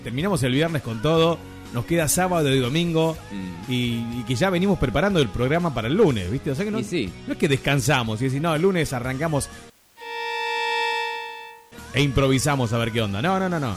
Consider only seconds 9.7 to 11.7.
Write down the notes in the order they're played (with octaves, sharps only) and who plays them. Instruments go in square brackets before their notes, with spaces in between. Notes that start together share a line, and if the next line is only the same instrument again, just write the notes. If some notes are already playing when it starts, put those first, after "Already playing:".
[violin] A#4 A5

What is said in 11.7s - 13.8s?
e improvisamos a ver qué onda. No, no, no, no.